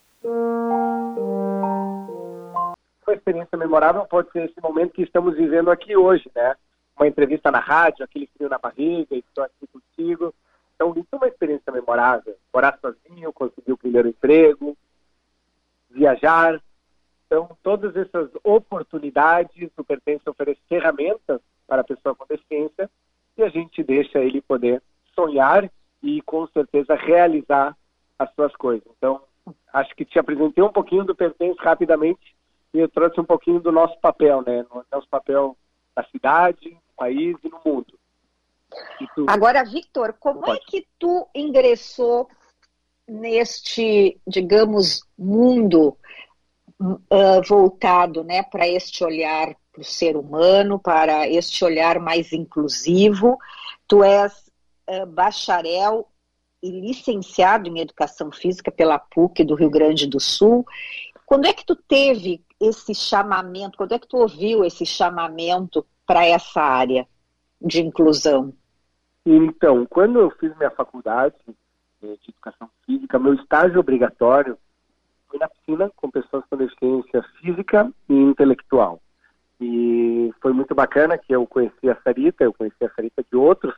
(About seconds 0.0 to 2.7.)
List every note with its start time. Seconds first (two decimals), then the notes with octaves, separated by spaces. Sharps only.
0.24 A#3 A#4
0.71 G5 A#5
1.17 G3 A#4
1.63 G5 A#5
2.08 F3 A#4
2.54 F5 C6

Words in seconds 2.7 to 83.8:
Uma experiência memorável pode ser esse momento que estamos vivendo aqui hoje, né? Uma entrevista na rádio, aquele frio na barriga, estou aqui contigo. Então, isso é uma experiência memorável. Morar sozinho, conseguir o primeiro emprego, viajar. Então, todas essas oportunidades, o Pertence oferece ferramentas para a pessoa com deficiência e a gente deixa ele poder sonhar e, com certeza, realizar as suas coisas. Então, acho que te apresentei um pouquinho do Pertence rapidamente e eu trouxe um pouquinho do nosso papel, né? Nosso papel na cidade, no país e no mundo. Tu... Agora, Victor, como é que tu ingressou neste, digamos, mundo uh, voltado, né, para este olhar para o ser humano, para este olhar mais inclusivo? Tu és uh, bacharel e licenciado em Educação Física pela PUC do Rio Grande do Sul. Quando é que tu teve esse chamamento? Quando é que tu ouviu esse chamamento para essa área de inclusão? Então, quando eu fiz minha faculdade de educação física, meu estágio obrigatório foi na piscina com pessoas com deficiência física e intelectual. E foi muito bacana que eu conheci a Sarita, eu conheci a Sarita de outros